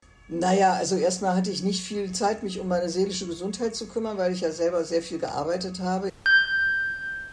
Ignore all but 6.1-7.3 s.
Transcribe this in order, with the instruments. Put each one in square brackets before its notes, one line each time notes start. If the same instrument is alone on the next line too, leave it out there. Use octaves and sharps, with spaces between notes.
[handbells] G6